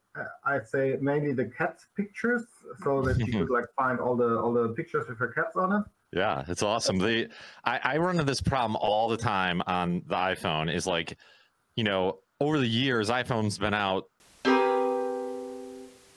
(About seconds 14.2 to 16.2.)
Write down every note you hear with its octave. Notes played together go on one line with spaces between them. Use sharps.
C4 G4 G#4 A#4 B4